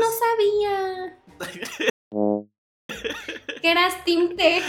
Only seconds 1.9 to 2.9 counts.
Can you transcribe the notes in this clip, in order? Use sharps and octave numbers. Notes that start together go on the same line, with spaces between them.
G#2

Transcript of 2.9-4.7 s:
que eras team té.